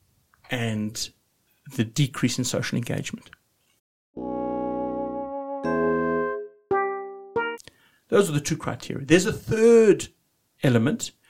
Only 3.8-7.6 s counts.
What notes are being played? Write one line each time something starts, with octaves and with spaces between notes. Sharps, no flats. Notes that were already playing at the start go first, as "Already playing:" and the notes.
B1 C#4
E2 G#4 C5 E5
G4
A#4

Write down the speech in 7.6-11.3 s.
Those are the two criteria. There's a third element